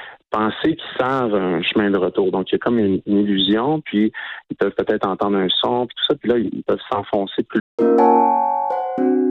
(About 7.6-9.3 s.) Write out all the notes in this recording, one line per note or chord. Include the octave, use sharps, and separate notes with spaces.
A#3 C#4 D#4 F4 A#4
C#5 F#5 G#5 A5
C5 F#5
C4 D4 F#4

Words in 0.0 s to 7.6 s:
penser qu'ils savent un chemin de retour. Donc, il y a comme une, illusion, puis ils peuvent peut-être entendre un son, puis tout ça, puis là, ils peuvent s'enfoncer plus